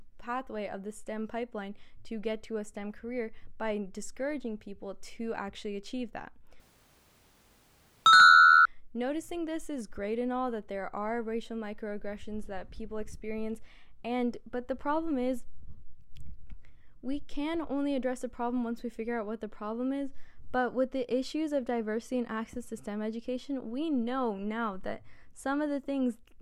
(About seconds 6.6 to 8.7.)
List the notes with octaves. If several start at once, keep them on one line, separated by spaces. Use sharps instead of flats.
E6
F#6
F6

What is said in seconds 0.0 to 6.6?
pathway of the STEM pipeline to get to a STEM career by discouraging people to actually achieve that.